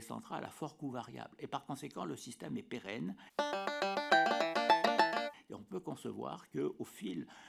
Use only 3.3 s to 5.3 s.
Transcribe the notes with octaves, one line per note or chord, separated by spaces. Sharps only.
D4
G3
D4
G3
D4
E3 G5
A#3 D4
E3
A#3 D4
E3 A5
A#3 D4 A#5
E3 A5
A#3 D4